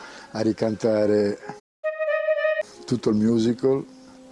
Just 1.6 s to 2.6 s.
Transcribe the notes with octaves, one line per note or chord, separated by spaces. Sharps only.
D#5
D#5
D5
D#5
D#5
D5
D#5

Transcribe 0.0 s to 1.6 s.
a ricantare